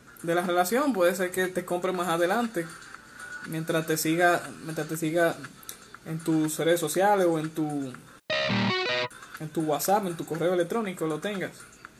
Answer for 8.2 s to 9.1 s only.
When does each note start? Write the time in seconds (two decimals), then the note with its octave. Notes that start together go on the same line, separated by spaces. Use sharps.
8.30 C#5 D#5
8.50 A#2 G3
8.70 F#4
8.86 B4 D#5